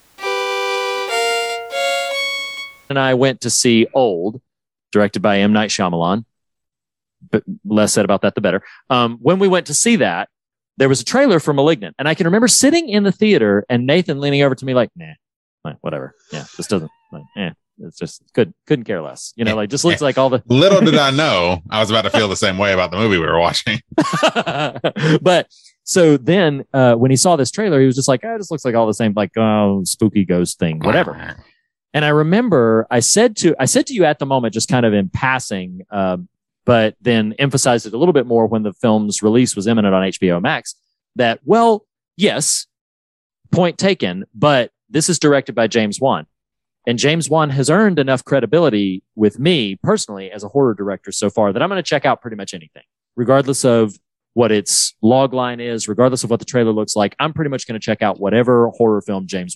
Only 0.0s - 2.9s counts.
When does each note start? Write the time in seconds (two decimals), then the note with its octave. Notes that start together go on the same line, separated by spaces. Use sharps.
0.19 G4 B4
1.09 A#4 F5
1.71 C#5 F5
2.12 C#6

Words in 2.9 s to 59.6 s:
and I went to see Old, directed by M. Night Shyamalan. But less said about that, the better. Um, when we went to see that, there was a trailer for Malignant, and I can remember sitting in the theater and Nathan leaning over to me like, "Nah, whatever. Yeah, this doesn't. Like, eh, it's just could couldn't care less. You know, like just looks like all the Little did I know I was about to feel the same way about the movie we were watching. but so then uh, when he saw this trailer, he was just like, oh, this looks like all the same, like oh, spooky ghost thing, whatever. And I remember I said to I said to you at the moment, just kind of in passing, uh, but then emphasized it a little bit more when the film's release was imminent on HBO Max. That well, yes, point taken, but this is directed by James Wan. And James Wan has earned enough credibility with me personally as a horror director so far that I'm going to check out pretty much anything, regardless of what its log line is, regardless of what the trailer looks like. I'm pretty much going to check out whatever horror film James